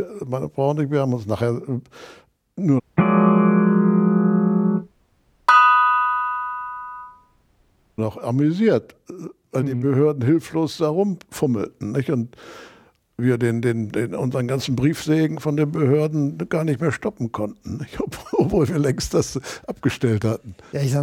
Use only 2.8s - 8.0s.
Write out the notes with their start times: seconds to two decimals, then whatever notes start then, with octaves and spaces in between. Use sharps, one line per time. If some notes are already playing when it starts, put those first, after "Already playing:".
2.98 F3 F#3 G#3 A#3 D5
5.49 B5 D#6 F#6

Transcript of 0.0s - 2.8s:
meine Frau und ich, wir haben uns nachher äh, nur